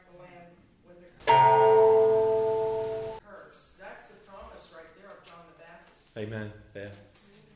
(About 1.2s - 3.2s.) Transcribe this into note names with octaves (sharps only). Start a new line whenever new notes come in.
A2 C3 A#5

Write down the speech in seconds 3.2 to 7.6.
curse. That's the promise right there of John the Baptist. Amen. Yeah.